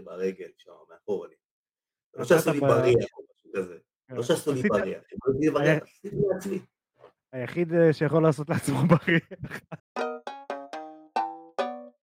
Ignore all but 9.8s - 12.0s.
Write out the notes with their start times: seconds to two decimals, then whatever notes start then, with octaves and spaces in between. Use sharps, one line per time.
9.96 B3 A#4 D#5
10.27 C#4
10.50 C#3
10.73 D#3
11.16 E3 G5 A5
11.59 B3 C#5 D5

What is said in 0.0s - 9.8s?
ברגל שם, מאחור. לא שעשו לי בריח או משהו כזה. לא שעשו לי בריח, עשיתי לעצמי. היחיד אה, שיכול לעשות לעצמו בריח.